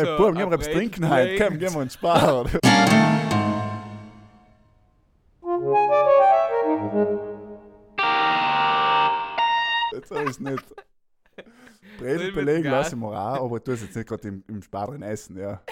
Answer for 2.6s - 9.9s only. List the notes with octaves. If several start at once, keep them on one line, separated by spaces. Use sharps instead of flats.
G3 A#3 C#4 D4 A#4 F5
D#3 A3
G#2
F4
C#3
G#5
D5
C#5
G5
E5
A#4
D#4
G#2
G#3
G4 A#4
A#5